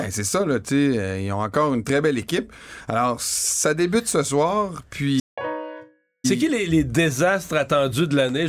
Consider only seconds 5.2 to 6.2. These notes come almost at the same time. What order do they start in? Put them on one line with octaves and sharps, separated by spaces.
C#5 B4 D#4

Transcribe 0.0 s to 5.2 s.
Ben, c'est ça, là, tu sais. euh, ils ont encore une très belle équipe. Alors, ça débute ce soir, puis...